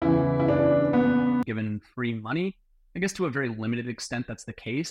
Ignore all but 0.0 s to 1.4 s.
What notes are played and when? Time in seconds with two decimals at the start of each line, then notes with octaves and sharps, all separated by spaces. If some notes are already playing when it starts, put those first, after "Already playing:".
0.02 E2 C#3 E3 E4
0.40 E4
0.48 D4
0.93 B3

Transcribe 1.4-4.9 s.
given free money. I guess to a very limited extent, that's the case.